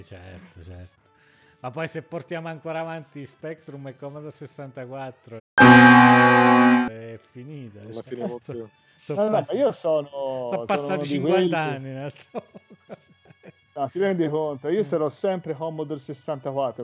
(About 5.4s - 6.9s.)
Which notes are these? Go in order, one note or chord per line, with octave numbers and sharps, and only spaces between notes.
B2 C4 G#5 G6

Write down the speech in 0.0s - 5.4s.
certo, certo. Ma poi se portiamo ancora avanti Spectrum e Commodore 64